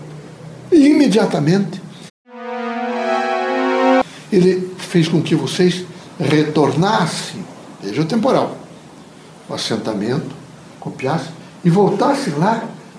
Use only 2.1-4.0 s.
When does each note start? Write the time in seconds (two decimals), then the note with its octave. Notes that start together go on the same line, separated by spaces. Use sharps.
2.25 A#3 B3
2.78 F#4 E5 G5 G#5
3.28 C4 F#4 A#4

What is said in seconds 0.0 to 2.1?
E imediatamente